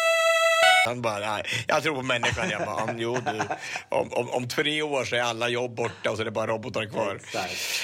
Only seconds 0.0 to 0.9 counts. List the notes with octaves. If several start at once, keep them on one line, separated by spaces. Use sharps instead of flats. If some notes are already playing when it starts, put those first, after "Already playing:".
Already playing: E5
F#5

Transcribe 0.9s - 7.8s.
Han bara, nej, jag tror på människan. Jag bara, "Mm, jo, du, om, om, om tre år så är alla jobb borta och så är det bara robotar kvar. Exakt.